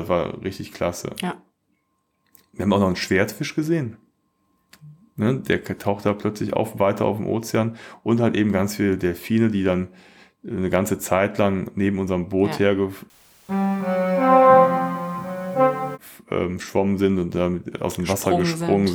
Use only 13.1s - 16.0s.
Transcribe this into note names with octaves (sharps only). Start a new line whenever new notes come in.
G3
F#3
C4
F3
F#3
D3 C4